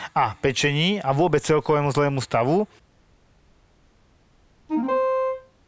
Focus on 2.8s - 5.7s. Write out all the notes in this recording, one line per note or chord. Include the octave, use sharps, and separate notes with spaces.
D#4
A#3
C4
C5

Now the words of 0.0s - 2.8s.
a pečení a vôbec celkovému zlému stavu,